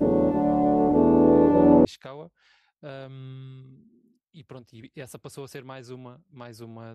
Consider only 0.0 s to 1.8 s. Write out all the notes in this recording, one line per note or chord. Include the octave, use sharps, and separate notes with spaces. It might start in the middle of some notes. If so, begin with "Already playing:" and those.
Already playing: E2 C#3 F#3 A3 D4
D2 D3 F#3 A3
E2 B2 A3 D4
E2 B2 F#3